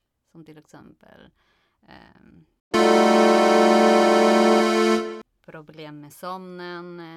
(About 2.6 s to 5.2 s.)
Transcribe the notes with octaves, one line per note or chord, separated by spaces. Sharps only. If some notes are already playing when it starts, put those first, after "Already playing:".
G3 A3 D#4 F4 F#4 A4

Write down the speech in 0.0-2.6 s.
Som till exempel eh,